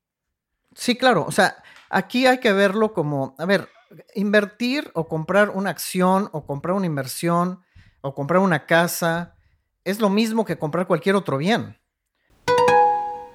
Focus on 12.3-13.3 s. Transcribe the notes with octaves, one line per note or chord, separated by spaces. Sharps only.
B4
A#5
G#5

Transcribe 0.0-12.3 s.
Sí, claro. O sea, aquí hay que verlo como, a ver, invertir o comprar una acción o comprar una inversión o comprar una casa es lo mismo que comprar cualquier otro bien.